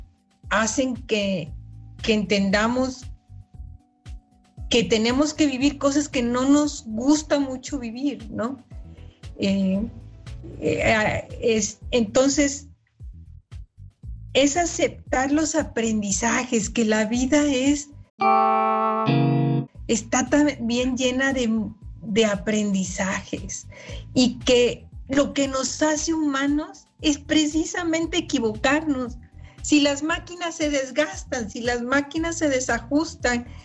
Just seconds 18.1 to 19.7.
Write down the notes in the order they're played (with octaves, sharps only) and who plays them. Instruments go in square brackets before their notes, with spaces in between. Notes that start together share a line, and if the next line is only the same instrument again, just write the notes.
[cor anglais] A3 [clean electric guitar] G4
[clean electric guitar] C#3 E3 A#3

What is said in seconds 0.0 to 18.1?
hacen que, entendamos que tenemos que vivir cosas que no nos gusta mucho vivir, ¿no? Eh, eh, es, entonces, es aceptar los aprendizajes, que la vida es,